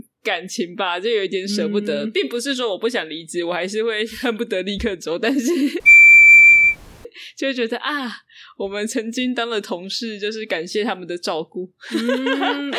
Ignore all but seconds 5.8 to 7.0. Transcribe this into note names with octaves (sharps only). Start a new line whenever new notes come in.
D7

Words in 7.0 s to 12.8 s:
就会觉得啊，我们曾经当了同事，就是感谢他们的照顾。